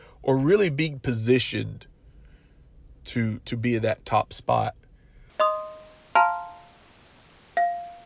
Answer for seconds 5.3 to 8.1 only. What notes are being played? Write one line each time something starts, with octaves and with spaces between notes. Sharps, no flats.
D#5 C6 D#6
F5 A5 A#5 C6 F6
F5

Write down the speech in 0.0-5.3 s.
or really being positioned to to be in that top spot